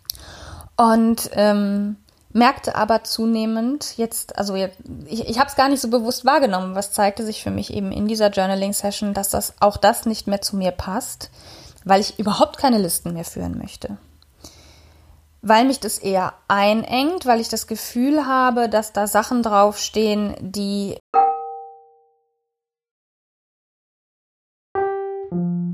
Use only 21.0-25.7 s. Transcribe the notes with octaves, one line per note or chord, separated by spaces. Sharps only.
A#4 G5
G4
F3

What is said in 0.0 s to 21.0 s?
und ähm, merkte aber zunehmend jetzt, also ich, ich habe es gar nicht so bewusst wahrgenommen, was zeigte sich für mich eben in dieser Journaling-Session, dass das auch das nicht mehr zu mir passt, weil ich überhaupt keine Listen mehr führen möchte. Weil mich das eher einengt, weil ich das Gefühl habe, dass da Sachen draufstehen, die